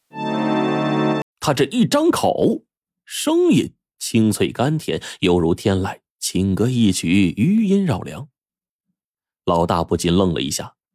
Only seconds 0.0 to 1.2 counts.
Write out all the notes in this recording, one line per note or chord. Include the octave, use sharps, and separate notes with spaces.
D3 F#3 A3 C4 D#4 A5